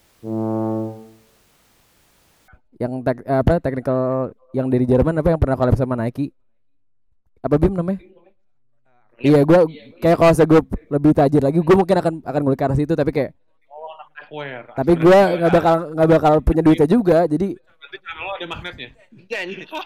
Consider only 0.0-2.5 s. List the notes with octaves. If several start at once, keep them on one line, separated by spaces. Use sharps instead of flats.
A2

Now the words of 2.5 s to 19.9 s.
yang tek, apa technical yang dari Jerman apa yang pernah collab sama Nike? Apa Bim namanya? Iya, gue kayak kalau saya gue lebih tajir lagi, gue mungkin akan akan ngulik ke arah situ, tapi kayak oh tapi gue nggak bakal nggak bakal punya duitnya juga, jadi nanti channel lo ada magnetnya